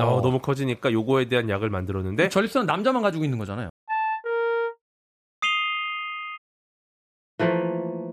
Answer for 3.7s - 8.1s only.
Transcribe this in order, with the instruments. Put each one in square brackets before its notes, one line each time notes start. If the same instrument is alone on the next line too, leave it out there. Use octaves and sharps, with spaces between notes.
[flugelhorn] A5
A#4
[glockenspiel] D#6 C7 D#7 F7 G7
[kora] E3 F3 A3 A#3